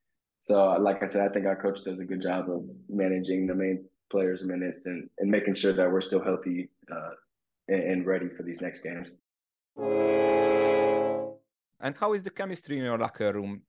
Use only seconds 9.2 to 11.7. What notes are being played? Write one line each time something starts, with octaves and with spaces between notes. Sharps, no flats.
A2 D3 C#4 E4 G#4 C5